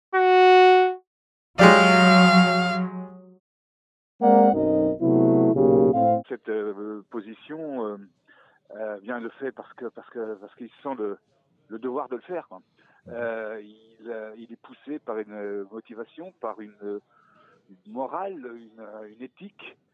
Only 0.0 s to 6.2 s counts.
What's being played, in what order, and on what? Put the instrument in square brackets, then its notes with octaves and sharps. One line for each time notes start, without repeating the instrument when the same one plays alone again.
[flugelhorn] F#4
[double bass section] F#3 [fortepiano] G#3 G4 D5 [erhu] F5
[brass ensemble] G#3 A#3 C4 A#4 D5 F#5
B1 F#2 C4 D#4 A#4 D#5
C3 F#3 A3 B3 E4
B1 A#2 C#3 A#3 G4
A2 C4 F5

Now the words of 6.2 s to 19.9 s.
cette position bien le fait parce que parce que parce qu'il sent le le devoir de le faire. Euh, il, euh, il, est poussé par une motivation, par une, morale, une, éthique,